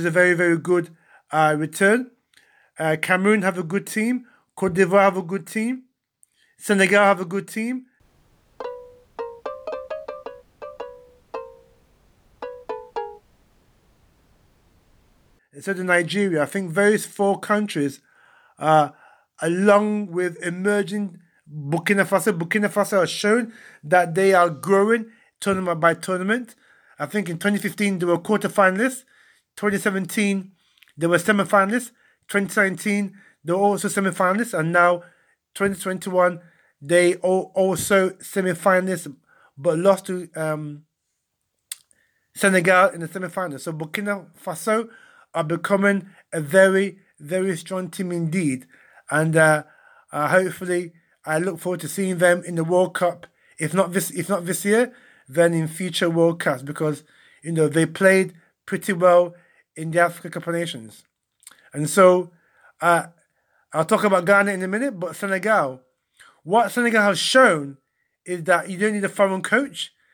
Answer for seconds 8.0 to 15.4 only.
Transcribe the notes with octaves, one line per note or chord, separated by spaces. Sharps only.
C5
B4 C#5
A#4 C5
C5 D5
D#5
C5 D5
C#5 D#5
C5 D5
B4 C#5
C5 D5
B4 C#5
A#4 C5
B4 C#5
A4 B4
G#4 A#4